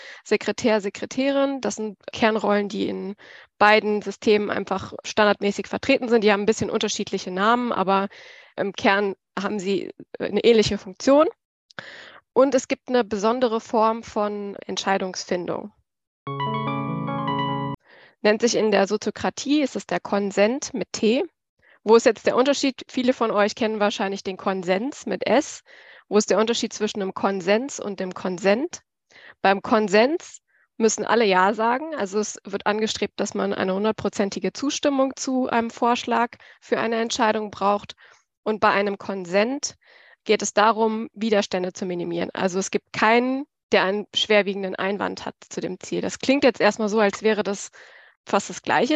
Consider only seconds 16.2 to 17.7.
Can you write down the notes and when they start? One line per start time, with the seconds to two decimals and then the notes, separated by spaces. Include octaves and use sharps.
16.27 C#3 C#6
16.40 B5
16.46 A3
16.54 C#6
16.67 C#4 D6
16.88 E3
17.07 C#4 C#6
17.18 C6
17.27 C#3 B5
17.39 B5
17.48 C#4